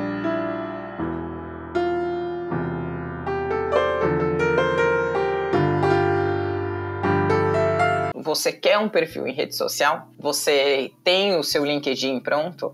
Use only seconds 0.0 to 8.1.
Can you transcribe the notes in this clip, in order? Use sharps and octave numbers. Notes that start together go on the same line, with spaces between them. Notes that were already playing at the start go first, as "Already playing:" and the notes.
Already playing: A#1 A#2 G3 D4
E4
E1 E2 E3
F4
E1 E2 C3
G4
A4
D5
C5
E2 D3 F3 A4
A4
A#4
C5
A#4
G4
G1 G2 D3 F4
G4
F4
G1 G2 F3 G4
A4
E5
F5